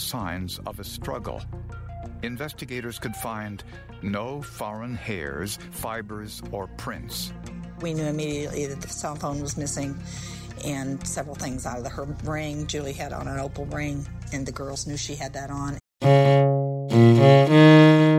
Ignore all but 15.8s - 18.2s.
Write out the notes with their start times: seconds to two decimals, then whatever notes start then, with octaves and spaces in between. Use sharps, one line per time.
16.03 C#3
16.92 A#2
17.21 C#3
17.51 D#3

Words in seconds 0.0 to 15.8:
signs of a struggle. Investigators could find no foreign hairs, fibers, or prints. We knew immediately that the cell phone was missing and several things out of her ring. Julie had on an opal ring, and the girls knew she had that on,